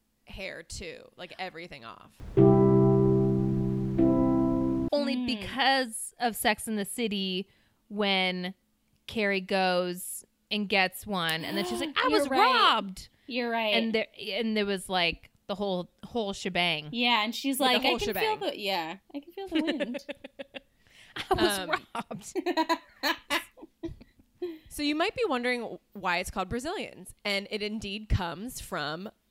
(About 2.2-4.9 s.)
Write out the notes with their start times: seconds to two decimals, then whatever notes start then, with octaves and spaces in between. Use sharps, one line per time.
2.37 C3 G3 E4 G4
3.98 C4 E4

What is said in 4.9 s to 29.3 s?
Only because of Sex in the City when Carrie goes and gets one and then she's like, I was right. robbed. You're right. And there and there was like the whole whole shebang. yeah, and she's the like, I can shebang. feel the yeah, I can feel the wind. I was Um, robbed. So you might be wondering why it's called Brazilians, and it indeed comes from